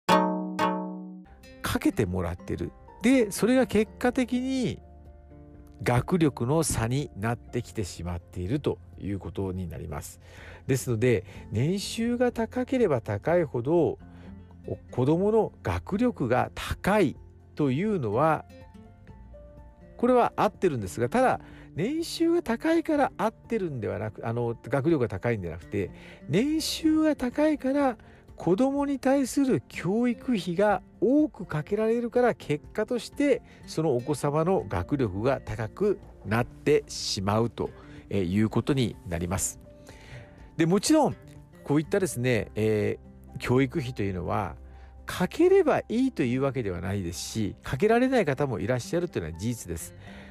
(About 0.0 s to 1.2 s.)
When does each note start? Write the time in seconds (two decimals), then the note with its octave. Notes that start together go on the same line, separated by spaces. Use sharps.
0.09 F#3 A3 D#4
0.59 F#3 A3 D#4